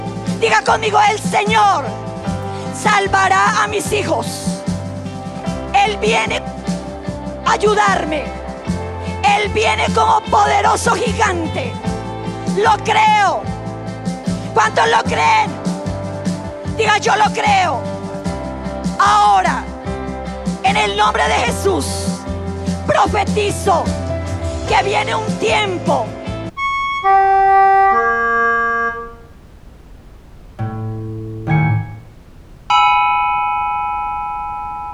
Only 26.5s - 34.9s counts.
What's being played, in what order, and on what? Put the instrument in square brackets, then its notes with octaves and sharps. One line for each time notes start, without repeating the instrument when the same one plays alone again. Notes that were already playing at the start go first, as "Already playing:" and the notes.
[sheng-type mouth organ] C#6
G4
A#3
[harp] A2
D#2 A2 G#5 C#7
[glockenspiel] G#5 B5 E6 C#7 D#7 F#7